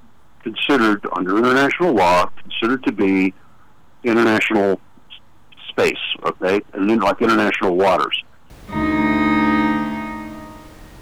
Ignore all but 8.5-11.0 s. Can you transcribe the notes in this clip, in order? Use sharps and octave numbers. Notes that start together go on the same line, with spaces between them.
D2 D#4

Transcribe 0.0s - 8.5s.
considered under international law considered to be international space, okay, and then like international waters.